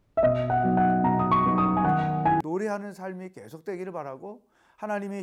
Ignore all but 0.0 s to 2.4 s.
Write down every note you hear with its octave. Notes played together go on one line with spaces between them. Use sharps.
E5
B2 D#5
F#5
F#3 B3 D#4
F#5
B2 A#5
D#6
C#6
F#3 B3 D#4
D#6
G#5
D#3 F#5
E4 G#5